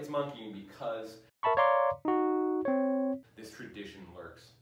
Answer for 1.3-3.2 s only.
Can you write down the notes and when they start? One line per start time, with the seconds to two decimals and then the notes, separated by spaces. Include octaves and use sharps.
1.43 A#4 E5 A5 B5 C#6
1.57 C#5 D5 F5 A#5 C6 D6
2.05 D#4 F#4
2.65 C4 C#5